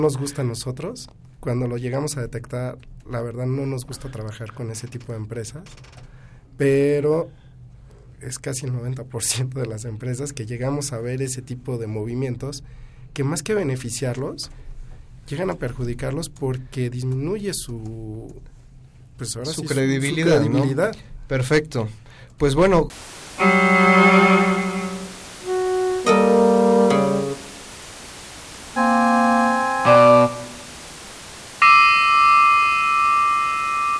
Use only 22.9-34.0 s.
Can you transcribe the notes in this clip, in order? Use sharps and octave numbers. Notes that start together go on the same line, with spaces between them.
F#3 G3
F#4
G3 A#3 A4 A#4 D#5
C#3
A#3 C4 G#5
B2 D5 D6
D6 E6 A#6 C7 D#7